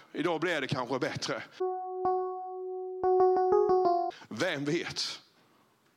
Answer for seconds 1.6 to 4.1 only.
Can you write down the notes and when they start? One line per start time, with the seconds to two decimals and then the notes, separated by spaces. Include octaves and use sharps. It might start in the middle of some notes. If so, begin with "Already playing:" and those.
Already playing: F#4
2.05 F#4
3.03 F#4
3.20 F#4
3.36 F#4
3.52 G#4
3.69 F#4
3.85 F4